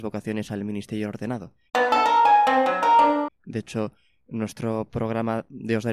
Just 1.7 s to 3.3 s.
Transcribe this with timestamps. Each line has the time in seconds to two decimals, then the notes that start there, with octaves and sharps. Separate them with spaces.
1.75 B3
1.92 A4
2.06 A#4
2.25 G#5
2.47 C4
2.66 F#3
2.83 A#4
2.99 D4